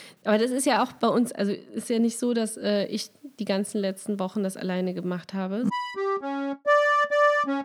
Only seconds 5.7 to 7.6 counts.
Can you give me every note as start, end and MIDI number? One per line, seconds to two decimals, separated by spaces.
5.71 5.94 83
5.97 6.16 67
6.21 6.52 61
6.66 7.04 74
7.11 7.43 74
7.47 7.60 61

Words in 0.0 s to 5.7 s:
aber das ist ja auch bei uns, also ist ja nicht so, dass äh, ich die ganzen letzten Wochen das alleine gemacht habe, Mhm.